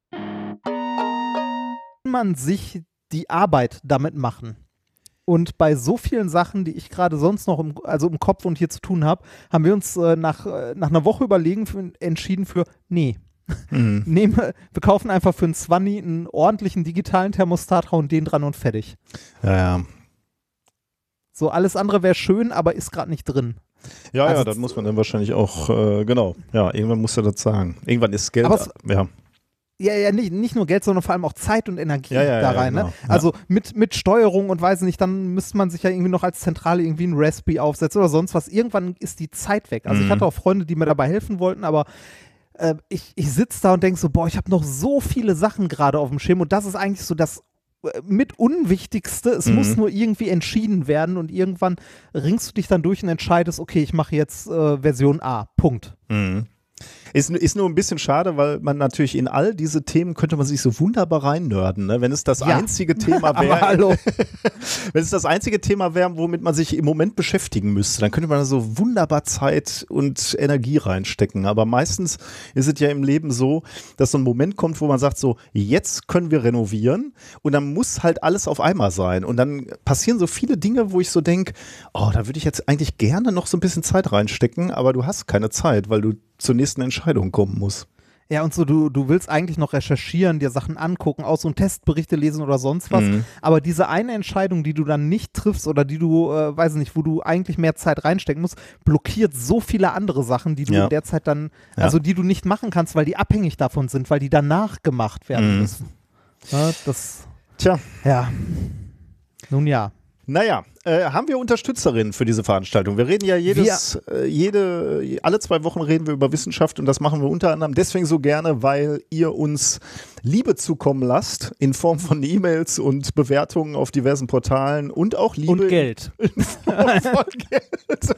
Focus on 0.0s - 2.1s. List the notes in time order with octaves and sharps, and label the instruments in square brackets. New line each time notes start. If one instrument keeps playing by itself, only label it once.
[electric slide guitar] G#3 D#4 F4
[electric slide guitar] B3 [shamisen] G#4 D5 [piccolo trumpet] A#5
[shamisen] G#3 A#4 A5
C#5 D#5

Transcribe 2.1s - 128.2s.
man sich die Arbeit damit machen? Und bei so vielen Sachen, die ich gerade sonst noch im, also im Kopf und hier zu tun habe, haben wir uns äh, nach, äh, nach einer Woche überlegen für, entschieden für, nee, Mhm. nehmen, wir kaufen einfach für einen Zwanni einen ordentlichen digitalen Thermostat, hauen den dran und fertig. Ja, ja. So, alles andere wäre schön, aber ist gerade nicht drin. Ja, Also ja, das muss man dann wahrscheinlich auch, äh, genau. Ja, irgendwann muss er das sagen. Irgendwann ist Geld. Aber es- ja. Ja, ja, nicht, nicht nur Geld, sondern vor allem auch Zeit und Energie Ja, ja, da rein. genau. Ne? Also mit, mit Steuerung und weiß nicht, dann müsste man sich ja irgendwie noch als Zentrale irgendwie ein Raspberry aufsetzen oder sonst was. Irgendwann ist die Zeit weg. Also ich Mhm. hatte auch Freunde, die mir dabei helfen wollten, aber äh, ich, ich sitze da und denke so, boah, ich habe noch so viele Sachen gerade auf dem Schirm und das ist eigentlich so das äh, mit Unwichtigste. Es Mhm. muss nur irgendwie entschieden werden und irgendwann ringst du dich dann durch und entscheidest, okay, ich mache jetzt äh, Version A. Punkt. Mhm. Ist, ist nur ein bisschen schade, weil man natürlich in all diese Themen könnte man sich so wunderbar reinnörden, ne? wenn es das Ja. einzige Thema wäre. Wenn es das einzige Thema wäre, womit man sich im Moment beschäftigen müsste, dann könnte man da so wunderbar Zeit und Energie reinstecken. Aber meistens ist es ja im Leben so, dass so ein Moment kommt, wo man sagt so, jetzt können wir renovieren und dann muss halt alles auf einmal sein. Und dann passieren so viele Dinge, wo ich so denke, oh, da würde ich jetzt eigentlich gerne noch so ein bisschen Zeit reinstecken, aber du hast keine Zeit, weil du zur nächsten Entscheidung kommen musst. Ja, und so, du, du willst eigentlich noch recherchieren, dir Sachen angucken, auch so ein Testberichte lesen oder sonst was. Mhm. Aber diese eine Entscheidung, die du dann nicht triffst oder die du, äh, weiß nicht, wo du eigentlich mehr Zeit reinstecken musst, blockiert so viele andere Sachen, die du Ja. in der Zeit dann, Ja. also die du nicht machen kannst, weil die abhängig davon sind, weil die danach gemacht werden Mhm. müssen. Ja, das, Tja, ja. Nun ja. naja, äh, haben wir Unterstützerinnen für diese Veranstaltung? Wir reden ja jedes, äh, jede, alle zwei Wochen reden wir über Wissenschaft und das machen wir unter anderem deswegen so gerne, weil ihr uns Liebe zukommen lasst in Form von E-Mails und Bewertungen auf diversen Portalen und auch Liebe Und Geld. in Form von Geld.